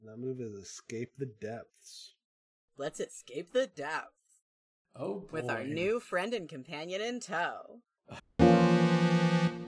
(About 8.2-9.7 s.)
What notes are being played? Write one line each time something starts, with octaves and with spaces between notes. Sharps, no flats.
E3 F3 A#3 C#4 F4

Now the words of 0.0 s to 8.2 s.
That move is escape the depths. Let's escape the depths Oh boy. with our new friend and companion in tow.